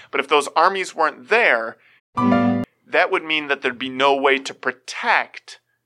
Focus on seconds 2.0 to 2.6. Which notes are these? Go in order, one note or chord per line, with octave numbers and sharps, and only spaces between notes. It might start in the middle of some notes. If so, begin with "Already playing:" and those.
A2 G3 B3 B5 D6
D5 F5